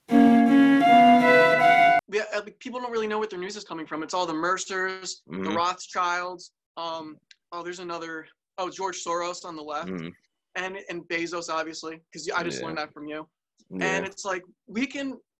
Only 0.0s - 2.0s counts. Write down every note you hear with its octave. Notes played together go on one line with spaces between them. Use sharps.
A#3 C#4
C#4
B3 F5
B4 E5
F5 F#5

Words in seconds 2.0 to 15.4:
Yeah, people don't really know what their news is coming from. It's all the Mercers, mm-hmm. the Rothschilds. Um, oh, there's another. Oh, George Soros on the left, mm-hmm. And and Bezos obviously, because I just yeah. learned that from you. Yeah. And it's like we can